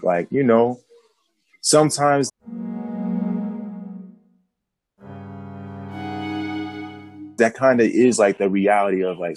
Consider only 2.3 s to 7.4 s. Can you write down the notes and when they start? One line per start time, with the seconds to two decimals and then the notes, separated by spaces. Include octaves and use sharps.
2.43 F#3 G#3 A#3 B3
4.98 G2 C#3
5.93 D#4 G#4 F#5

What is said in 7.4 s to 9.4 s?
that kind of is like the reality of like